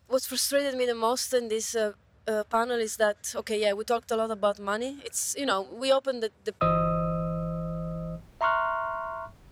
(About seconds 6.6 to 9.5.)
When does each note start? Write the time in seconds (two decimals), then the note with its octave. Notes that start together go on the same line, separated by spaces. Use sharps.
6.61 G1 E3 C5 D#5 D#6 E6
8.41 E5 A#5 C6 C#6 F6 F#6